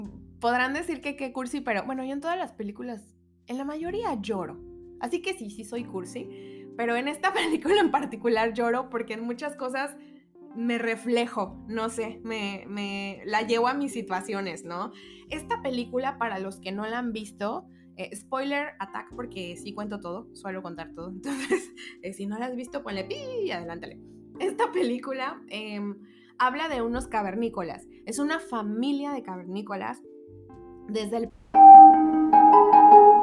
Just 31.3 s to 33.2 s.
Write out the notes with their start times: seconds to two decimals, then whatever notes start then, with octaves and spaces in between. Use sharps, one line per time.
31.54 D#4 G5 A5
31.74 D#4
31.93 D#4
32.13 D#4
32.33 D#4 G#5 A#5
32.52 G#4 A5 B5
32.72 D#4 G#5 A#5
32.92 G#4 G#5 A#5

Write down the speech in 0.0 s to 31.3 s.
podrán decir que qué cursi, pero bueno, yo en todas las películas en la mayoría lloro. Así que sí, sí soy cursi, pero en esta película en particular lloro porque en muchas cosas me reflejo, no sé, me, me la llevo a mis situaciones, ¿no? Esta película, para los que no la han visto, eh, spoiler attack, porque sí cuento todo, suelo contar todo, entonces eh, si no la has visto, ponle pi y adelántale. Esta película em, habla de unos cavernícolas, es una familia de cavernícolas desde el